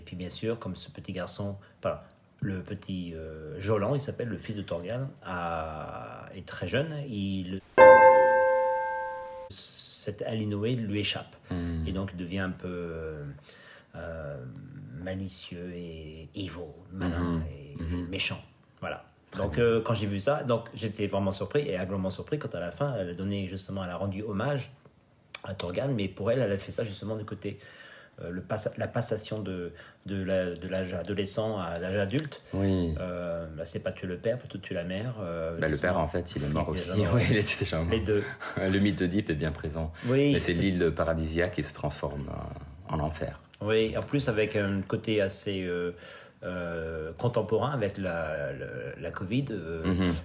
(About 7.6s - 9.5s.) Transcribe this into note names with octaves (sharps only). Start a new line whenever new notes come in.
C5 A5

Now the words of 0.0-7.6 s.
Et puis bien sûr, comme ce petit garçon, enfin, le petit euh, Jolan, il s'appelle le fils de Torgal, a- est très jeune, il,